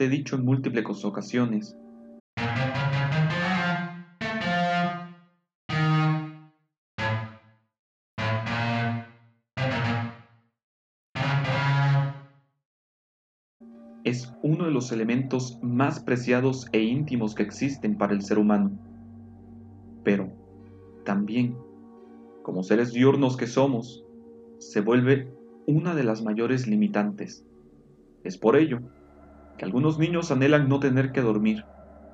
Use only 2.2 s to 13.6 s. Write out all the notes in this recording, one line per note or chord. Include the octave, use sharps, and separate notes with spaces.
A#2
C3
C#3
C#3
D#3
F3
F#3
F3
A3
F3
D#3
A2
A2
A#2
C3
A#2
A#2
C3
C#3
C3
C#3